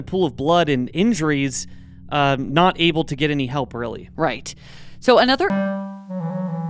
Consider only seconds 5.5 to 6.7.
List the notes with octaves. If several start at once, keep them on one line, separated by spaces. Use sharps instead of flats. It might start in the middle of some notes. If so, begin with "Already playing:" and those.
Already playing: G3
F#3
E3
F#3
E3